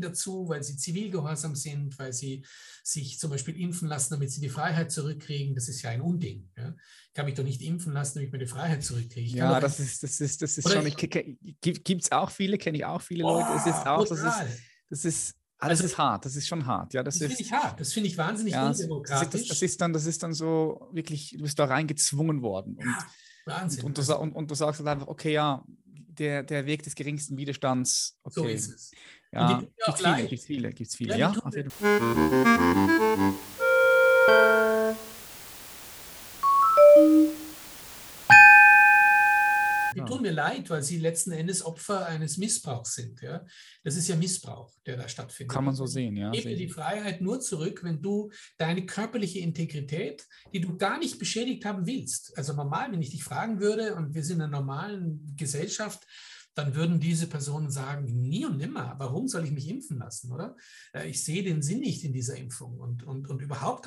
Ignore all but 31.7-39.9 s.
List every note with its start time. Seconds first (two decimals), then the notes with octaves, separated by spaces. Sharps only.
31.82 G#3
32.00 A#2
32.14 D#2
32.31 C3
32.45 A#3
32.58 F2
32.74 G2
32.87 E4
32.99 A3
33.16 G2
33.61 A#4 C5
34.28 A3 G6
36.43 C#6
36.62 E6
36.77 D5
36.96 D#4
38.30 G#5 G6 A6 D#7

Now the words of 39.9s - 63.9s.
die tun mir leid, weil sie letzten Endes Opfer eines Missbrauchs sind. Ja? Das ist ja Missbrauch, der da stattfindet. Kann man so sehen, ja. Gebe dir die Freiheit nur zurück, wenn du deine körperliche Integrität, die du gar nicht beschädigt haben willst. Also normal, wenn ich dich fragen würde, und wir sind in einer normalen Gesellschaft, dann würden diese Personen sagen, nie und nimmer, warum soll ich mich impfen lassen, oder? Äh, ich sehe den Sinn nicht in dieser Impfung und, und, und überhaupt